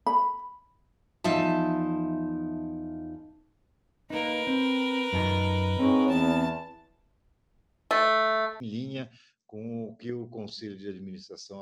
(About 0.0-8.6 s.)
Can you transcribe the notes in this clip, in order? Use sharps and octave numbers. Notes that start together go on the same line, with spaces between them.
B5
E2 F3 D#4 E5 A5
A#3 D#4 A#4 B4
C4
F#2 D#4 A5
G#2 C4 C#5
E2 A5
A3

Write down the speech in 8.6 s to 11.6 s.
linha com o que o Conselho de Administração